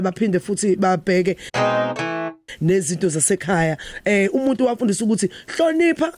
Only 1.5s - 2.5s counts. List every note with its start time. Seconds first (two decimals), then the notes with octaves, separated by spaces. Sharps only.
1.54 B2 G#3 C4 D#4
1.96 E3 A3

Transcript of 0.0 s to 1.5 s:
baphinde futhi babheke